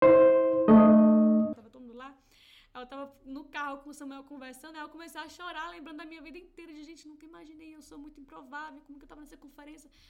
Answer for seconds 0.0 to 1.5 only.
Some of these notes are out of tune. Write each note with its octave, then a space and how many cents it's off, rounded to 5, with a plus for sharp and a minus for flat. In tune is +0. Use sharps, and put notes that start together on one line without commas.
E4 -30 C5 +0
A3 +0 D4 +40 D#5 +0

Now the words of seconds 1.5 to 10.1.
tava todo mundo lá. Eu tava no carro com o Samuel conversando, aí eu comecei a chorar, lembrando da minha vida inteira. De gente, nunca imaginei, eu sou muito improvável, como que eu tava nessa conferência